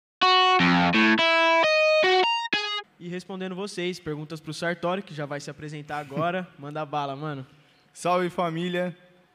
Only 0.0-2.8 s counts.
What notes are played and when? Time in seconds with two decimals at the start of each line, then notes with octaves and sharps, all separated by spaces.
0.22 F#4
0.60 F2
0.95 A2
1.19 E4
1.64 D#5
2.04 F#4
2.24 A#5
2.54 G#4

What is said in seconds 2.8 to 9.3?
e respondendo vocês. Perguntas pro Sartori, que já vai se apresentar agora. Manda bala, mano. Salve família,